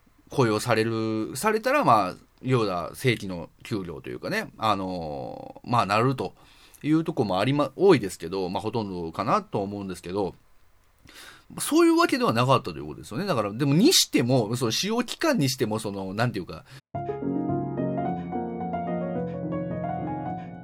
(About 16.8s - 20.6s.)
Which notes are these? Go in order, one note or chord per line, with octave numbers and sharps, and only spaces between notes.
C#2 F5
G#4
C#3 F#3 A#3 C#4
D#4
C#2 F4
C#3 F#3 A#3 D#5
F5
F2 F#5
F3 A#3 F#5
F2 F#5
F5
F3 A#3 D#5
C#5
F1 B4
C#5
F2 D#3
C#5
F1 D#5
F5
F#5
F2 D#3
G#5
A#1 F#5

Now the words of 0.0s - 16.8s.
雇用される、されたら、まあ、要は正規の給料というかね、あのまあ、なるというとこもありま、多いですけど、まあ、ほとんどかなと思うんですけど、そういうわけではなかったということですよね。だから、でもにしても、その使用期間にしても、その、なんていうか、